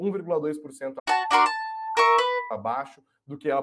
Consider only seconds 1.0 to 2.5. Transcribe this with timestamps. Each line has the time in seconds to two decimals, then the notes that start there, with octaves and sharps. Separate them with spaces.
1.07 F#4 A5
1.31 D4 F#4 A#4 C6
1.46 A5
1.97 A#4 E5 C#6
2.18 B4